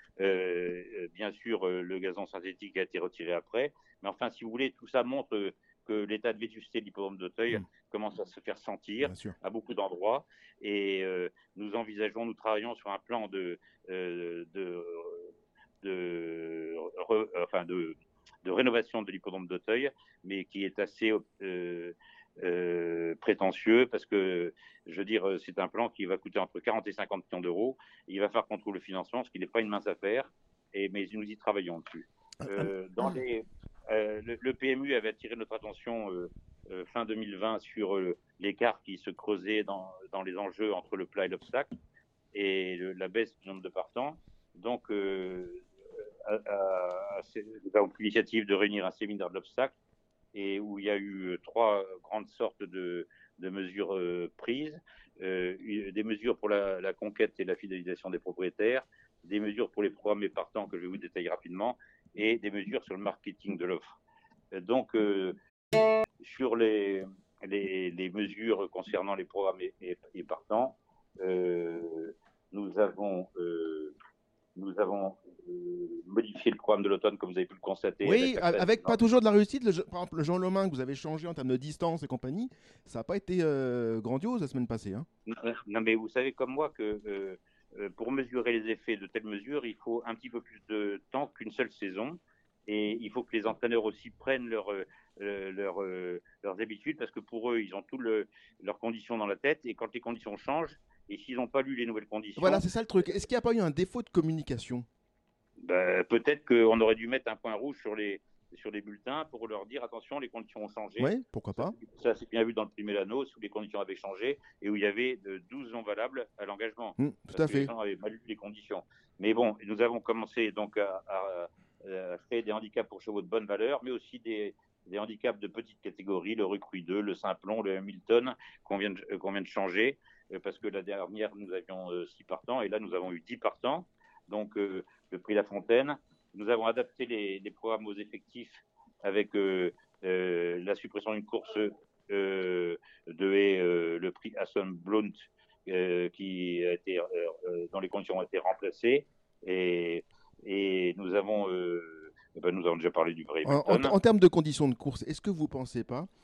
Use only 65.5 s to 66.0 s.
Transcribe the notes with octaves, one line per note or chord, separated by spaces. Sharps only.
A3